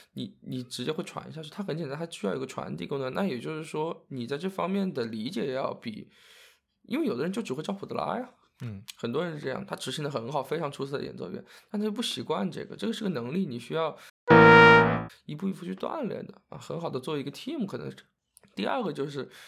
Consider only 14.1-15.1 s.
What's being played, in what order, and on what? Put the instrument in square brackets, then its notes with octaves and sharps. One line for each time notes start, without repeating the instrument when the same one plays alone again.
[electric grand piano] A1 E3 A#3 [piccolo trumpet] A#4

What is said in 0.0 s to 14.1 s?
你你直接会传下去。它很简单，它需要有个传递功能。那也就是说，你在这方面的理解要比，因为有的人就只会照谱子拉呀，嗯，很多人是这样，他执行的很好，非常出色的演奏员，但他就不习惯这个，这个是个能力，你需要